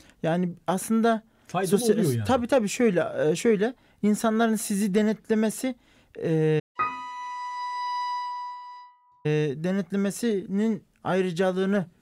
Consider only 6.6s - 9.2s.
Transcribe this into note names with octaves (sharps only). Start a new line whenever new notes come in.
B5 D#6 B6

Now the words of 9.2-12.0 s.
denetlemesinin ayrıcalığını